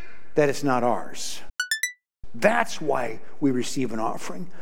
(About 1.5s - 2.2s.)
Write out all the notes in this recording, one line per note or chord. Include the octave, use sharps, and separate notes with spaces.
F#6
A6
B6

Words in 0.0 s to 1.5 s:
that it's not ours.